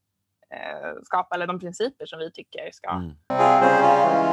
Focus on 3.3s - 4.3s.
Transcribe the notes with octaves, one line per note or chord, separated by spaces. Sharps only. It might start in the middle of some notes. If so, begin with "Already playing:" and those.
Already playing: C3 G3 C4
F4 G#4
C#3 G3 C#4 G#4 C5
F4
E3 G#3 C#4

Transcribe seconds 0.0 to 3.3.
eh, skapa, eller de principer som vi tycker ska, mm.